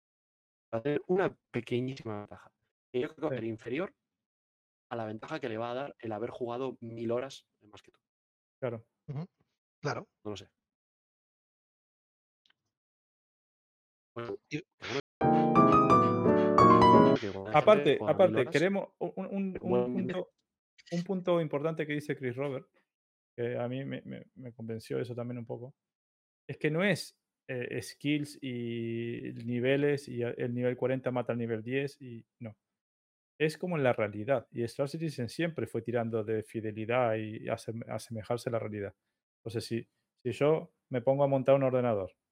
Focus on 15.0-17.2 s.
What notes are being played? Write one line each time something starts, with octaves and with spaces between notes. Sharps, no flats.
D3 F3 A#3 D#4 G5
C3 D#3 G#3 C4 E4 D6
D#6
A2 F#3 B3 D6
F#3 A3 D4
A#2 F#3 A#3 D#4 C#6
C6
B5
C3 E3 G#3 C#4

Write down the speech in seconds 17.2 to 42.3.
Aparte, aparte, horas, queremos un, un- punto, un punto importante que dice Chris Robert, que a mí me, me- me convenció eso también un poco, es que no es eh, skills y niveles y el nivel 40 mata al nivel 10 y no. Es como en la realidad. Y Star Citizen siempre fue tirando de fidelidad y asem- asemejarse a la realidad. Entonces, si, si yo me pongo a montar un ordenador,